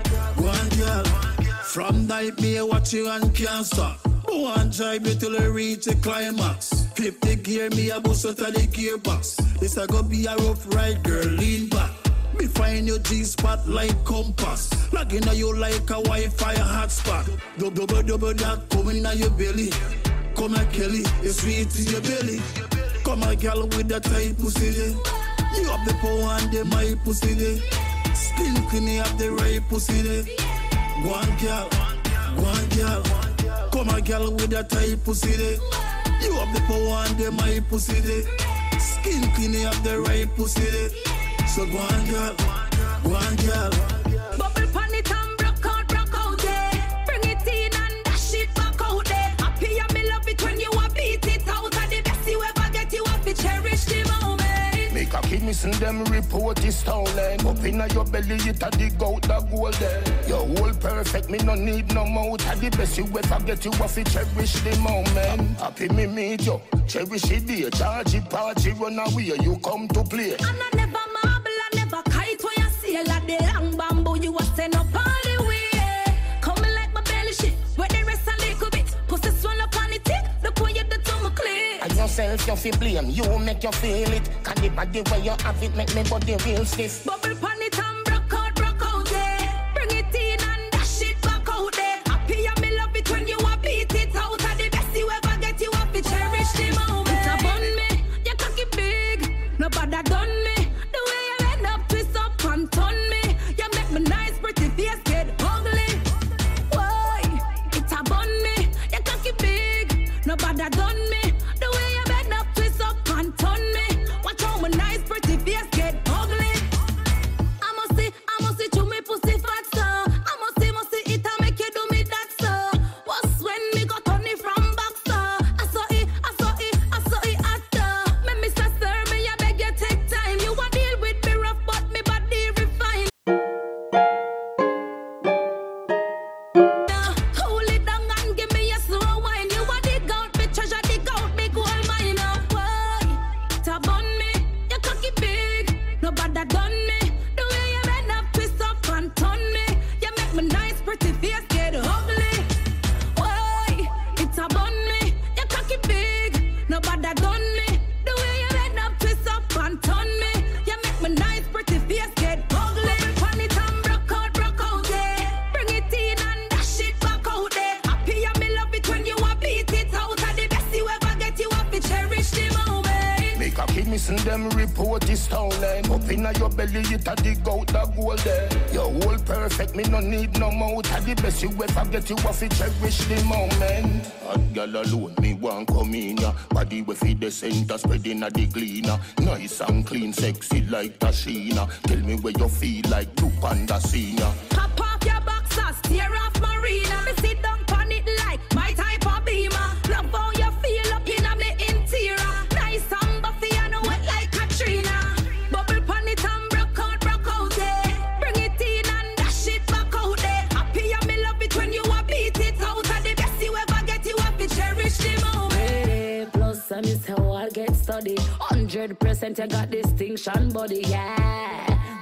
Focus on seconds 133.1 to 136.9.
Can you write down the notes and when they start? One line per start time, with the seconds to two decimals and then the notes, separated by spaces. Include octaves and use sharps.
133.27 F4 A#4 D#5 G#5
133.93 A#4 F5 G#5
134.58 D4 G#4 C5
135.24 G4 D5 G#5
135.89 G#4 D#5 A#5
136.55 F4 G#4 D5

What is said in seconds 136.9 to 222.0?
you you have to cherish the moment. Hot girl alone, me want come in ya. Body we feed the center, spreading a the cleaner. Nice and clean, sexy like Tashina. Tell me where you feel like two panda senior. Percent, you got distinction, body, yeah.